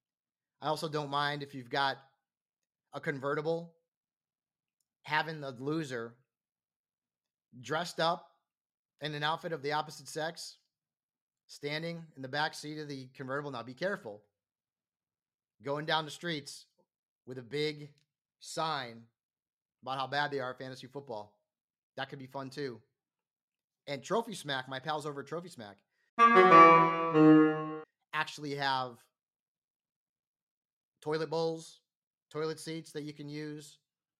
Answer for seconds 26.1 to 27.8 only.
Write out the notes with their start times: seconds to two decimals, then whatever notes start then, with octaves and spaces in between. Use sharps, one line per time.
26.19 A#3
26.35 F#3
26.51 E3
27.13 D#3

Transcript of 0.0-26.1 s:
I also don't mind if you've got a convertible having the loser dressed up in an outfit of the opposite sex standing in the back seat of the convertible. Now be careful. Going down the streets with a big sign about how bad they are at fantasy football. That could be fun too. And Trophy Smack, my pals over at Trophy Smack,